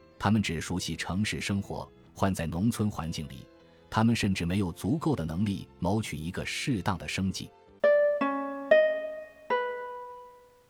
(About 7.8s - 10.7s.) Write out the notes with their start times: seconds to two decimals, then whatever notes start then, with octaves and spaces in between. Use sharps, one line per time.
7.84 D5
8.21 C#4
8.71 D#5
9.50 B4